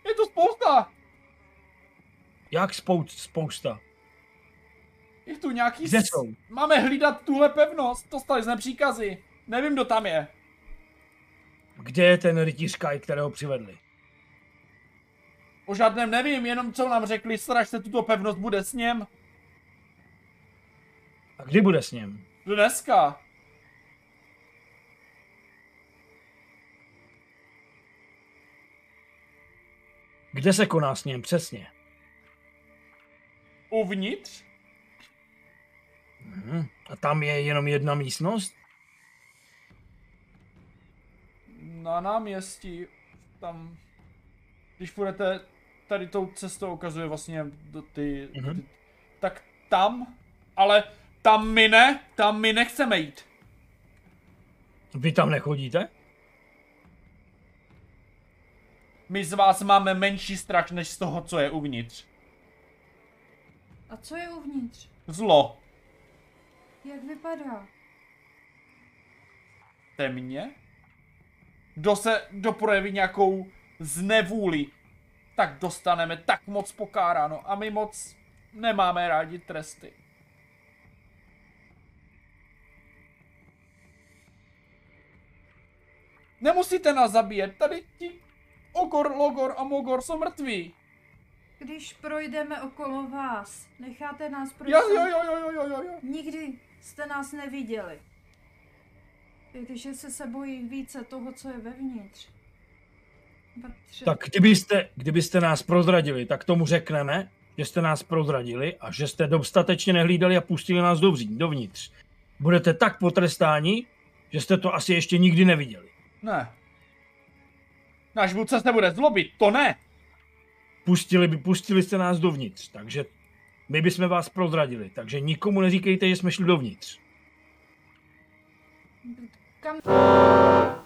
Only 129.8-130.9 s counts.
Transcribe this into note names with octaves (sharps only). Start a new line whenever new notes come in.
F#2 A2 C3 E3 F#3 G3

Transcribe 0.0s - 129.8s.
je tu spousta. Jak spou- spousta? Je tu nějaký... Kde jsou? Máme hlídat tuhle pevnost. Dostali jsme příkazy. Nevím, kdo tam je. Kde je ten rytíř Kai, kterého přivedli? O žádném nevím, jenom co nám řekli, stražte tuto pevnost, bude s ním. A kdy bude s ním? Dneska. Kde se koná s ním přesně? Uvnitř? Mhm. A tam je jenom jedna místnost? Na náměstí. Tam. Když půjdete tady tou cestou, ukazuje vlastně do ty, Mhm. ty tak tam, ale tam my ne, tam my nechceme jít. Vy tam nechodíte? My z vás máme menší strach než z toho, co je uvnitř. A co je uvnitř? Zlo. Jak vypadá? Temně? Kdo se, kdo projeví nějakou znevůli, tak dostaneme tak moc pokáráno a my moc nemáme rádi tresty. Nemusíte nás zabíjet, tady ti Ogor, Logor a Mogor jsou mrtví. Když projdeme okolo vás, necháte nás projít? Jo, jo, jo, jo, jo, jo, jo, jo. Nikdy jste nás neviděli. Když se se bojí více toho, co je vevnitř. Patře... Tak kdybyste, kdybyste nás prozradili, tak tomu řekneme, že jste nás prozradili a že jste dostatečně nehlídali a pustili nás dovří, dovnitř. Budete tak potrestáni, že jste to asi ještě nikdy neviděli. Ne. Náš vůdce se bude zlobit, to ne. Pustili, by, pustili jste nás dovnitř, takže my bychom vás prozradili. Takže nikomu neříkejte, že jsme šli dovnitř. Kam